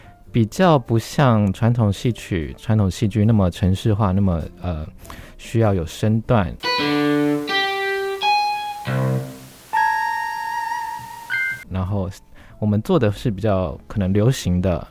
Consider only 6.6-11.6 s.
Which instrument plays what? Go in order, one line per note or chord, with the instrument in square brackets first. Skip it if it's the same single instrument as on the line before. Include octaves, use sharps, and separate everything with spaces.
[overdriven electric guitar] B4
D3
G4
G#5
C2
[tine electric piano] A5 G#6 [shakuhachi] A#5
[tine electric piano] F#6 G6 C7